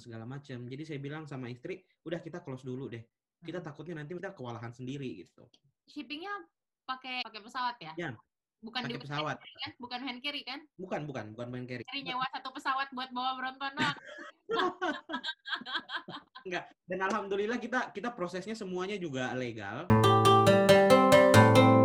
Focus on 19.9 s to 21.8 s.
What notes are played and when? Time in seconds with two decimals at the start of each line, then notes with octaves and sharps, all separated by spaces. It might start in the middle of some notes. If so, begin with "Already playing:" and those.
Already playing: A2
20.04 G4
20.25 G4
20.47 G3
20.69 G3
20.90 C4
21.12 G3
21.34 A2
21.55 C4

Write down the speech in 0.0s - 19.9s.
segala macam. Jadi saya bilang sama istri, udah kita close dulu deh. Kita hmm. takutnya nanti kita kewalahan sendiri gitu. Shippingnya pakai pakai pesawat ya? Ya, bukan pakai pesawat. kan? Bukan hand carry kan? Bukan bukan bukan hand carry. Cari nyewa satu pesawat buat bawa Bronton enggak dan alhamdulillah kita kita prosesnya semuanya juga legal.